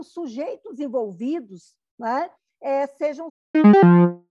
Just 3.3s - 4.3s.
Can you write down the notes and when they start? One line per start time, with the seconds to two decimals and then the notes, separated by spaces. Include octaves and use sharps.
3.55 D#4
3.64 G#3
3.73 G4
3.83 F3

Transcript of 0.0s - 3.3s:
os sujeitos envolvidos né, é, sejam